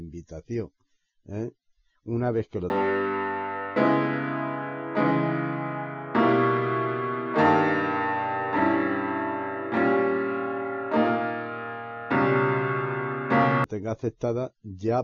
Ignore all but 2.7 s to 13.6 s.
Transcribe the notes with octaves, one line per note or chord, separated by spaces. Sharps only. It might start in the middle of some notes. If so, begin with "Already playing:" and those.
Already playing: G2 G3 B3
C#3 G#3 B3 E4
C#3 E3 G#3 D#4
B2 G3 A#3 E4
G2 D#3 A#3 D#4
G2 G3 C#4 E4
A#2 G3 C#4
A#2 A#3 D#4
C#2 B2 G3 C#4
C#2 B2 A#3 C#4